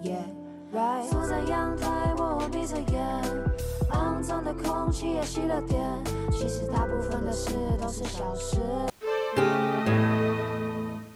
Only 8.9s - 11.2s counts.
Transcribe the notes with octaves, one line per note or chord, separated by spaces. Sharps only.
A4 C5 D5
C#3 A3 G4 D#5
E2 A2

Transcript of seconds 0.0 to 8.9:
Yeah, right。坐在阳台，我闭着眼，肮脏的空气也吸了点。其实大部分的事都是小事，